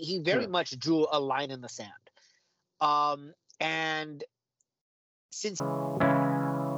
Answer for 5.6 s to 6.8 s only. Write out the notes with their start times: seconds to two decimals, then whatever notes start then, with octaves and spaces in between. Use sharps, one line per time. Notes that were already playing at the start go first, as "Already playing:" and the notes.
Already playing: C#3 E3 G#3 C#4 E4
6.00 C#3 E3 G#3 C#4 E4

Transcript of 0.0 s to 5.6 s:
he very Sure. much drew a line in the sand. Um, and since